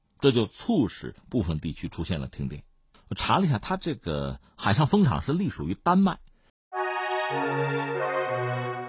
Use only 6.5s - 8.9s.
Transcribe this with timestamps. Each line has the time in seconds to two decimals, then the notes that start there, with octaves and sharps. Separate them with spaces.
6.72 F#4 D#5 G#5 A#5
7.29 C#3 A#4 A5
7.94 F#4 C5 D#5
8.25 B2 F#4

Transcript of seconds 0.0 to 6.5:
这就促使部分地区出现了停电。我查了一下，它这个海上风场是隶属于丹麦，